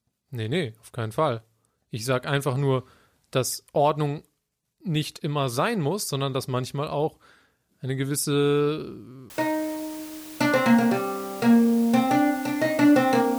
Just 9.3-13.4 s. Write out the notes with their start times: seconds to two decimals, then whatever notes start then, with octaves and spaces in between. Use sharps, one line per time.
9.38 D#4
10.40 D4
10.54 C4
10.66 A#3
10.78 A#3
10.91 G3
11.42 A#3
11.93 C4
12.11 D4
12.45 D4
12.61 D#4
12.79 D4
12.96 C4
13.13 A#3